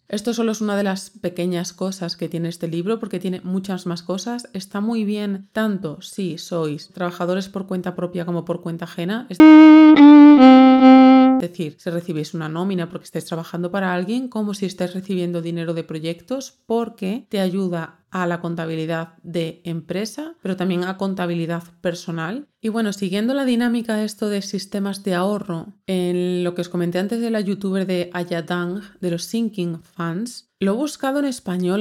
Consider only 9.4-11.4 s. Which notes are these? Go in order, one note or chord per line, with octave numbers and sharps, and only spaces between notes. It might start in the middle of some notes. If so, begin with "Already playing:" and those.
Already playing: D#4
D4
C4
C4